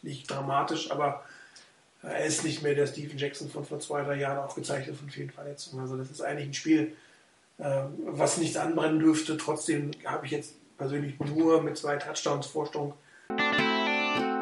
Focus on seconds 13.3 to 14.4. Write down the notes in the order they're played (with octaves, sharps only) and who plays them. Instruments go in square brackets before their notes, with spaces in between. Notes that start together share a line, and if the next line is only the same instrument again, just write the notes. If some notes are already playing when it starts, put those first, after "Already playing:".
Already playing: [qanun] A3 C4 F#4
[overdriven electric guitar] D4
D4
[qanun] A3 C4 F#4 [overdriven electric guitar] E4
[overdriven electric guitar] D4
[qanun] A3 C4 F#4